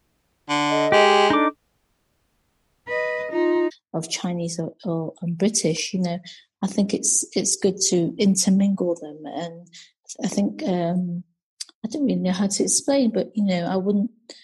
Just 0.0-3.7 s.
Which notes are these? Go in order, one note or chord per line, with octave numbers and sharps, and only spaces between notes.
D3
A4 D#5
G#3 G4
D4 D#4 A4 D6
B4 D#5
D#4 F4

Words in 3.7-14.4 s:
of Chinese or, or British, you know, I think it's it's good to intermingle them, and I think um, I don't really know how to explain, but you know, I wouldn't.